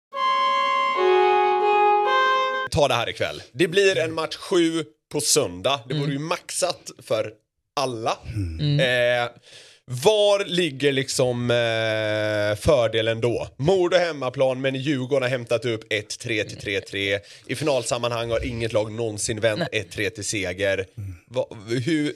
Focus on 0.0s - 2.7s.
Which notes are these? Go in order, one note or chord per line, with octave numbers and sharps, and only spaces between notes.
C#5 C6
F#4 G#4
G#4
C5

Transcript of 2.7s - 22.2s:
tar det här ikväll. Det blir en match 7 på söndag. Det vore ju maxat för alla. Eh, var ligger liksom eh, fördelen då? Modo hemmaplan men Djurgården har hämtat upp 1-3 till 3-3. I finalsammanhang har inget lag någonsin vänt 1-3 till seger. Va, hur